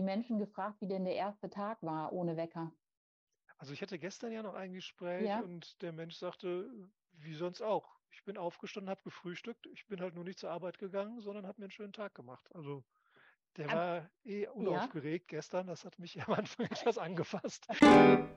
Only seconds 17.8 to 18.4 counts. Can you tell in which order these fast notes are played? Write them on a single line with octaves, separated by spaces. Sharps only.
D4 G#3 B3 G3 D#3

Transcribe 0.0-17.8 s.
Menschen gefragt, wie denn der erste Tag war ohne Wecker. Also ich hatte gestern ja noch ein Gespräch ja. und der Mensch sagte, wie sonst auch, ich bin aufgestanden, habe gefrühstückt. Ich bin halt nur nicht zur Arbeit gegangen, sondern habe mir einen schönen Tag gemacht. Also der war eh unaufgeregt gestern. Das hat mich am Anfang etwas angefasst,